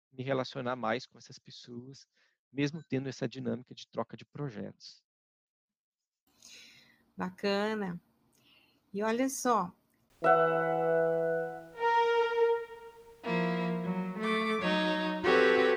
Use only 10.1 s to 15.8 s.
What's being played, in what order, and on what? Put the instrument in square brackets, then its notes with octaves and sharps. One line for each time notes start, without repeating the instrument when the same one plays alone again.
[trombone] E3 [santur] E5 F#5
[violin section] A#4
[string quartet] F3 A#3 E4
F#3
A3 D6
F#3 D#4 C#5
C4 F#4 G4 A4 B4 C#5